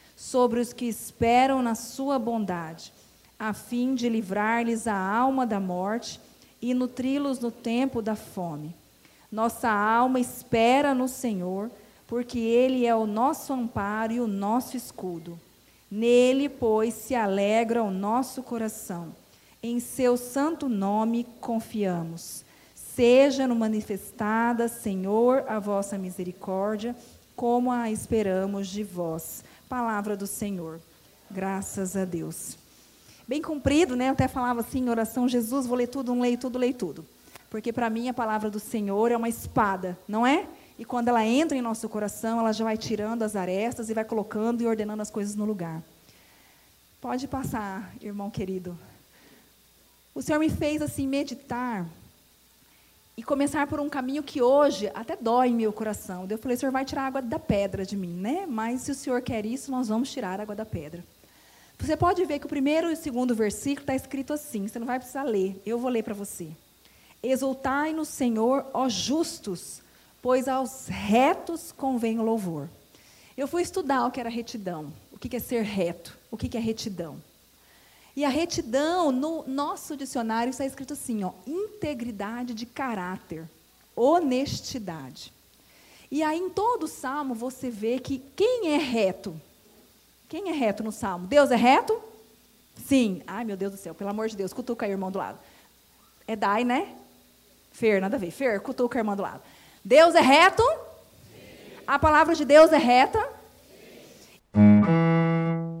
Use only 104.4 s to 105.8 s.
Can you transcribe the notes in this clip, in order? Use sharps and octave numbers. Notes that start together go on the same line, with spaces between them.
G#2
E3